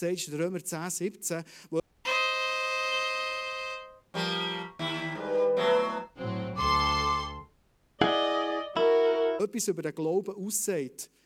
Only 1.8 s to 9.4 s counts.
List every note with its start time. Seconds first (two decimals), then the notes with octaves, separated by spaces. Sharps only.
2.05 C5 D#5
4.14 F3 G3 A#3 C#6
4.79 D#2 E4
5.15 G#2 D#3 G3 B4
5.35 G3
5.57 F#3 A3 B3 C4 E4
6.17 A2 F#3 C4
6.57 D2 A4 C6 D6
8.02 E4 G#4 D5 D#5 F#5
8.77 E4 F#4 A#4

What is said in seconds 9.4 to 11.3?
etwas über den Glauben aussagt.